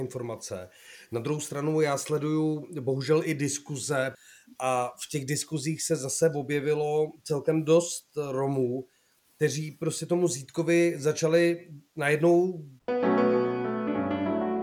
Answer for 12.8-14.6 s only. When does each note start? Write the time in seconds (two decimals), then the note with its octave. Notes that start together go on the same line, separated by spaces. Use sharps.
12.88 B3
13.03 B2 F#3 A3 C#4
13.18 B3
13.33 B2
13.64 A3
13.87 D4
13.94 G2 C#4
14.11 D4
14.25 F#3 A3 E4
14.41 F#4